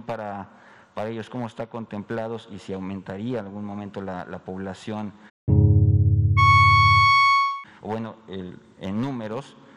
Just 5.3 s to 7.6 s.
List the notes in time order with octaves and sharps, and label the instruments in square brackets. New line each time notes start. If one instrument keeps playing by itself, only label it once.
[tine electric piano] F2 G#2 C#3
[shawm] C#6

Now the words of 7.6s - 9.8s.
o bueno, en números